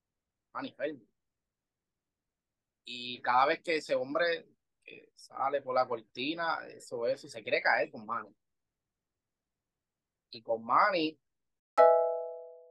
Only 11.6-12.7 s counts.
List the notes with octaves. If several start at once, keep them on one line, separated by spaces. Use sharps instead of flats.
B4 D#5 E5 G#5 E6